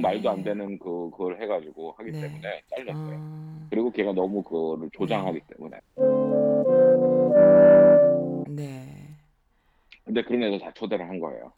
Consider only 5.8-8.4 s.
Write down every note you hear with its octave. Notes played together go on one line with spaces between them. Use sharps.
D3 A3 C4 C5
D5
D3 F3 B3 C5
C5
E3 G3 B3 D4 D5
D3 F3 C4